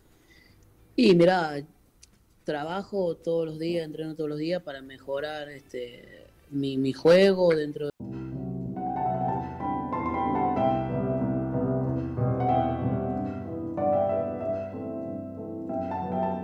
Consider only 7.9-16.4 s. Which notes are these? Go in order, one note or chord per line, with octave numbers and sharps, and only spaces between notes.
C2
C3 F#3
C2
F#5
G5
C3 F#3 F#5 A5
E5
F#5
G5
E2 F#5 A5
D3 G3 C4 G5 B5
E2 A5 C6
C6
G5 B5
D3 G3 C4
F#5 A5
C2 E5 G5
C3 G3 B3
C2
C3 G3 B3
E2
B2 G3 C4
F#5
E2 E5 G5
B2 G3 C4
G2
E3 B3
G2 D5 F#5
E5 G5
E3 B3 E5
G2 E5
E3 A3 C4
G2
E3 A3 C4
F#2 E5 G5
F#5 A5
F#3 B3
E5 G5
A5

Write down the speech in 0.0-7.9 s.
Y mira, trabajo todos los días, entreno todos los días para mejorar este mi, mi juego dentro